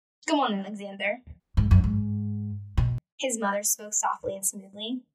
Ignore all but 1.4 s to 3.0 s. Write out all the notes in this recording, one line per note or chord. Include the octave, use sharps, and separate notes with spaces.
G#2
F#2
G#2
B2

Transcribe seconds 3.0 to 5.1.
His mother spoke softly and smoothly.